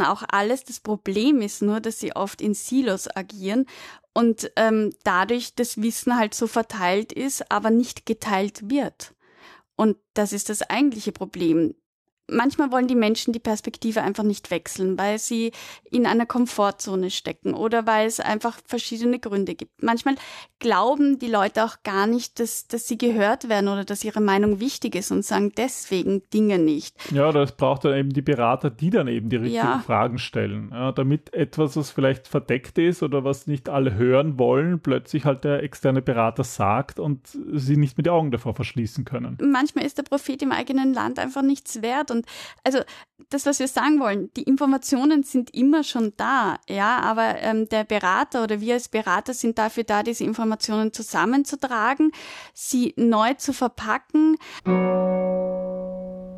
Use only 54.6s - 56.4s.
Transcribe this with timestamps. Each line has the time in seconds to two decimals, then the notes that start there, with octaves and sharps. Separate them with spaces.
54.65 F#3 B3 D4 F#4 A#4 C#5